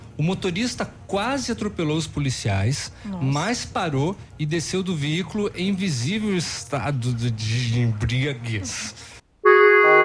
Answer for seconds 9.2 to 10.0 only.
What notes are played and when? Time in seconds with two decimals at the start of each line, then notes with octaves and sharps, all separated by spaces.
9.43 F#4 G#4
9.82 D#3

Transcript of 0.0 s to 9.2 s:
O motorista quase atropelou os policiais, Nossa. mas parou e desceu do veículo em visível estado de embriaguez.